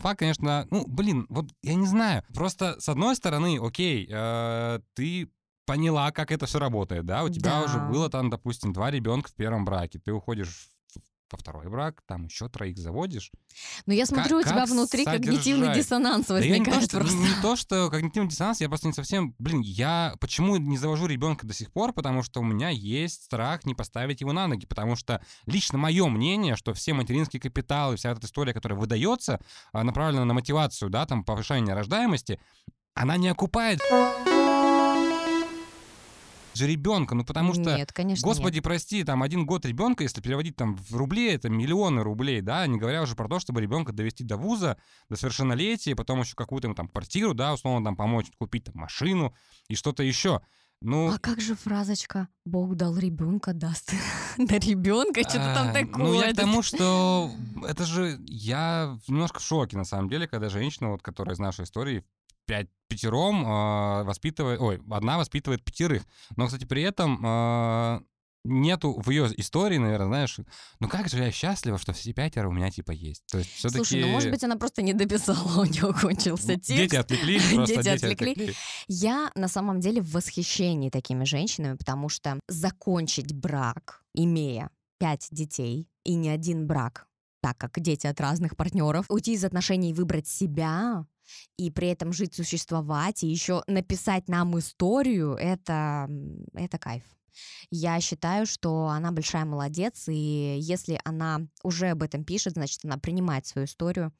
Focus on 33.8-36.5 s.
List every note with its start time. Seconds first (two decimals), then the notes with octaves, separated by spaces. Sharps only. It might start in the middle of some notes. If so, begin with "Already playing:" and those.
Already playing: C#5
33.91 B3
34.26 F#4
34.31 C#4 E4